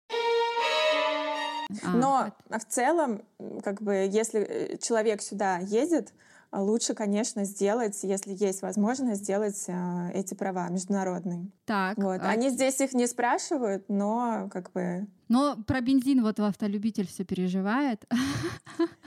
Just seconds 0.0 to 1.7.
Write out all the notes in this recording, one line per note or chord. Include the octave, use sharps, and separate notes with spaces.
A#4
C#5 D#5 B5 E6
D4
A#5